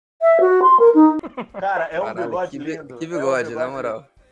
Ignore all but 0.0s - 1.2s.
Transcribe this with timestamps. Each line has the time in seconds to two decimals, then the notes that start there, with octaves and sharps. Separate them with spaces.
0.22 E5
0.40 F#4
0.62 C6
0.79 A#4
0.94 D#4